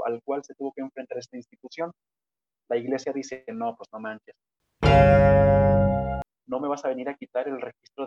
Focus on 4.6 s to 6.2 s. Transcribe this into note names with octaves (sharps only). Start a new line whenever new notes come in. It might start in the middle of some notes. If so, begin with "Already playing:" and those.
G1 C2 A2 C#3 F5